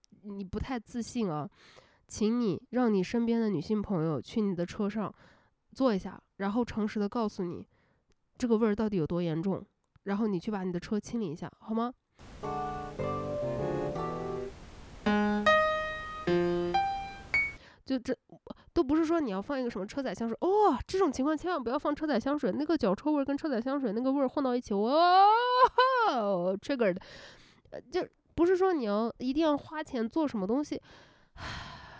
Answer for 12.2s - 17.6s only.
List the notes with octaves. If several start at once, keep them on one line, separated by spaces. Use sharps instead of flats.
D3 G#3 D4 F#4
G2 D3 B3 C5 D5
C3 A#3 F4
C#2 D3 F3 D4 F#4 G#4
B2 E3 F#4 G4 A4
G#3
D#5
F3
G5
C#7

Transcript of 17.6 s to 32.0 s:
就这都不是说你要放一个什么车载香水哦，这种情况千万不要放车载香水，那个脚臭味跟车载香水那个味儿混到一起，哇，triggered，就不是说你要一定要花钱做什么东西，